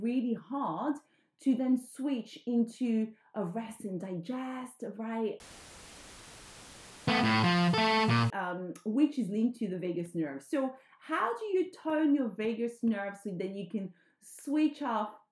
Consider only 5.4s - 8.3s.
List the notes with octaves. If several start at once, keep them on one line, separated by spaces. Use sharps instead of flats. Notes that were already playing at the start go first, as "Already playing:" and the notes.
A3 B3
A2
F3
A3 A4
A#2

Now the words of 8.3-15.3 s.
Um, which is linked to the vagus nerve. So, how do you tone your vagus nerve so that you can switch off